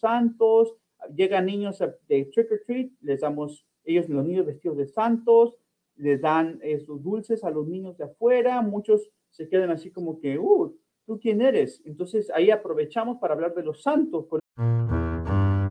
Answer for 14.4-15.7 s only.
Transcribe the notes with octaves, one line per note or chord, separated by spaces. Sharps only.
A#2
E2
G2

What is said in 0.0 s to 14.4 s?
santos, llegan niños de trick or treat, les damos, ellos los niños vestidos de santos, les dan esos dulces a los niños de afuera, muchos se quedan así como que, uh, ¿tú quién eres? Entonces ahí aprovechamos para hablar de los santos con